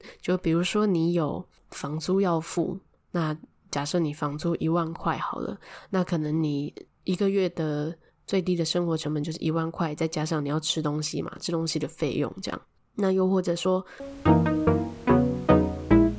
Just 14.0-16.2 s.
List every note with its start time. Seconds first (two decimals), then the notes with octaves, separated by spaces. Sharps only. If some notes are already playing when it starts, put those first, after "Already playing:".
Already playing: C#4
14.25 F#2 E3 A#3 D#4
14.46 D#4
14.67 F#2 E3 A#3
15.07 E2 C#3 F#3 B3
15.49 E2 C#3 F#3 B3 D#4
15.90 A#1 A#2 G#3 E4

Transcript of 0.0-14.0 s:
就比如说你有房租要付，那。假设你房租一万块好了，那可能你一个月的最低的生活成本就是一万块，再加上你要吃东西嘛，吃东西的费用这样。那又或者说，